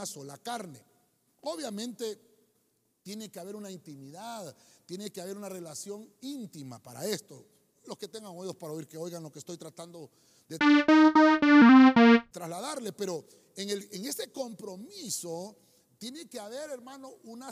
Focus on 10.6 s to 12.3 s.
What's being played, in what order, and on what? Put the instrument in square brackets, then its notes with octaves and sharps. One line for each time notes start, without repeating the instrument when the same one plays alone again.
[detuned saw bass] D4
D#4
D#4
D4
A#3
C4
A#3